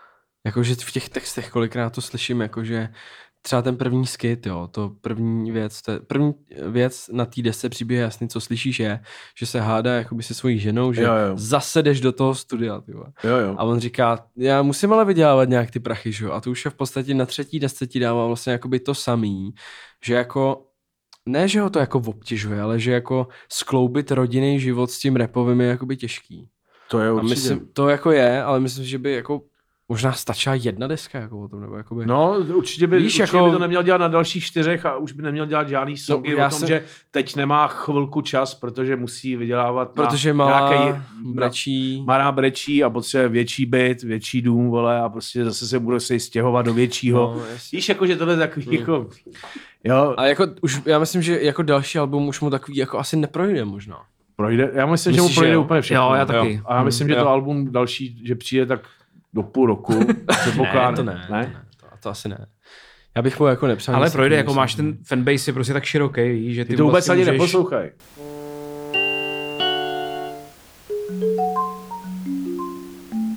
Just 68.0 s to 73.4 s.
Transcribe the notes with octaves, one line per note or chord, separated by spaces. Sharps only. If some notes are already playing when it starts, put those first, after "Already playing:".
D3
G4 F7
F#4 F5
G#4
F#3
A4
F#5
C6
A#5
F#3
C#4
F4
C6
A3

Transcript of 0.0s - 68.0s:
Jakože v těch textech kolikrát to slyším, jakože třeba ten první skit, jo, to první věc, to je, první věc na té desce příběh jasný, co slyšíš je, že se hádá jakoby se svojí ženou, že Jo, jo. zase jdeš do toho studia. Jo, jo. A on říká, já musím ale vydělávat nějak ty prachy, že jo? A to už je v podstatě na třetí desce ti dává vlastně jakoby to samý, že jako ne, že ho to jako obtěžuje, ale že jako skloubit rodinný život s tím repovým je jakoby těžký. To je A určitě. myslím, to jako je, ale myslím, že by jako možná stačila jedna deska jako o tom, nebo jakoby... No, určitě by, Víš, určitě jako- by to neměl dělat na dalších čtyřech a už by neměl dělat žádný songy já o tom, jsem- že teď nemá chvilku čas, protože musí vydělávat na protože malá nějaký brečí... Mará brečí a potřebuje větší byt, větší dům, vole, a prostě zase se bude se stěhovat do většího. No. Víš, jako, že tohle je takový, jako, jo, A jako už, já myslím, že jako další album už mu takový jako asi neprojde možná. projde, já myslím, že mu Myslíš, že projde jo? úplně všechno. Jo, já taky. A já myslím, že Jo. to album další, že přijde tak do půl roku. Ne, to ne, ne? To, ne to, to asi ne. Já bych mu jako nepřál. Ale projde, jako máš ten fanbase je prostě tak široký, že ty, Ty to vůbec vlastně ani můžeš... neposlouchaj.